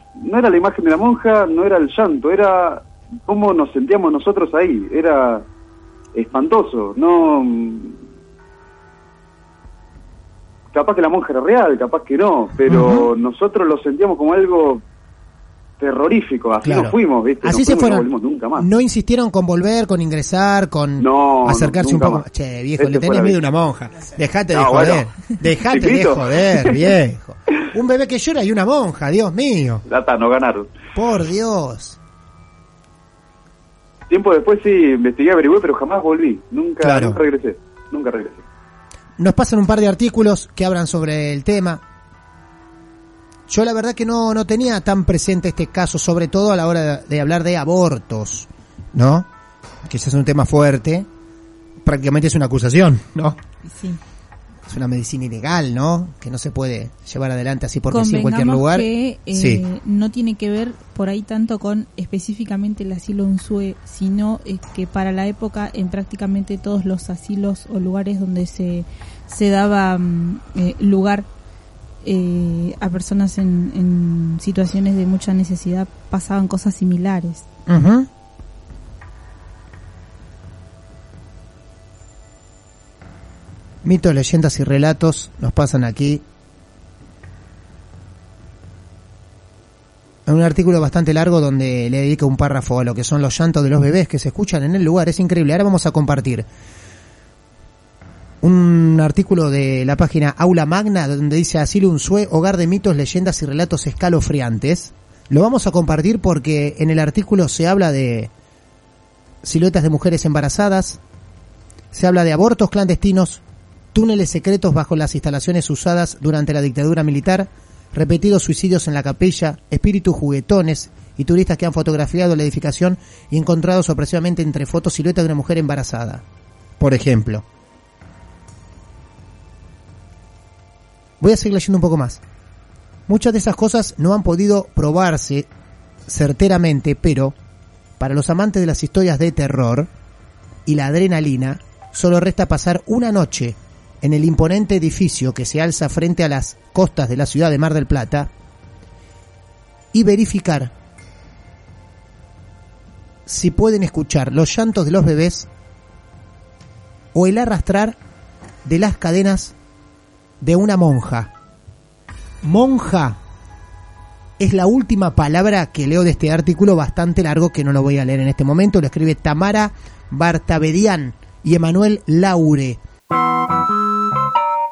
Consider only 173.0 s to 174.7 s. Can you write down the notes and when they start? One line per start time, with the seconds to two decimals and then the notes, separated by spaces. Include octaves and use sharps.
173.11 E3 B3 C6
173.48 F#2 E3 B3 E6
173.69 G#3
174.12 C#2 C5
174.35 D5 A#5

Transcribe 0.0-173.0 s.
no era la imagen de la monja, no era el llanto, era cómo nos sentíamos nosotros ahí, era espantoso, no... Capaz que la monja era real, capaz que no, pero nosotros lo sentíamos como algo terrorífico, así Claro. nos fuimos, ¿viste? Así Nos se fuimos no fueron. volvimos nunca más. No insistieron con volver, con ingresar, con No, acercarse no, un poco más. Che, viejo, Este le tenés miedo a una monja. Dejate de No, joder. bueno. Dejate de joder, viejo. Un bebé que llora y una monja, Dios mío. Lata, no ganaron. Por Dios. Tiempo después sí investigué, averigüé, pero jamás volví. Nunca, Claro. nunca regresé. Nunca regresé. Nos pasan un par de artículos que hablan sobre el tema. Yo la verdad que no, no tenía tan presente este caso, sobre todo a la hora de, de hablar de abortos, ¿no? Que ese es un tema fuerte. Prácticamente es una acusación, ¿no? Sí. Es una medicina ilegal, ¿no? Que no se puede llevar adelante así porque sí en cualquier lugar. que eh, sí, no tiene que ver por ahí tanto con específicamente el asilo Unsue, sino eh, que para la época en prácticamente todos los asilos o lugares donde se, se daba mm, eh, lugar eh, a personas en, en situaciones de mucha necesidad pasaban cosas similares. Mitos, leyendas y relatos nos pasan aquí. En un artículo bastante largo donde le dedica un párrafo a lo que son los llantos de los bebés que se escuchan en el lugar. Es increíble. Ahora vamos a compartir un artículo de la página Aula Magna donde dice Asilo Unsue, hogar de mitos, leyendas y relatos escalofriantes. Lo vamos a compartir porque en el artículo se habla de siluetas de mujeres embarazadas, se habla de abortos clandestinos, túneles secretos bajo las instalaciones usadas durante la dictadura militar, repetidos suicidios en la capilla, espíritus juguetones y turistas que han fotografiado la edificación y encontrado sorpresivamente entre fotos siluetas de una mujer embarazada. Por ejemplo. Voy a seguir leyendo un poco más. Muchas de esas cosas no han podido probarse certeramente, pero para los amantes de las historias de terror y la adrenalina, solo resta pasar una noche en el imponente edificio que se alza frente a las costas de la ciudad de Mar del Plata y verificar si pueden escuchar los llantos de los bebés o el arrastrar de las cadenas de una monja. Monja es la última palabra que leo de este artículo bastante largo que no lo voy a leer en este momento. Lo escribe Tamara Bartabedian y Emanuel Laure.